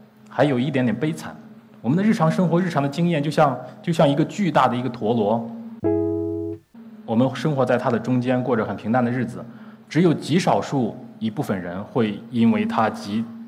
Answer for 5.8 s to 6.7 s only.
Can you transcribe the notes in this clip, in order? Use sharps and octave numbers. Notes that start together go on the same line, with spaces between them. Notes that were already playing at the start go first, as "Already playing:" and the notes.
G2 E4 G#4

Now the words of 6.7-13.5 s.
我们生活在它的中间，过着很平淡的日子，只有极少数。一部分人会因为他极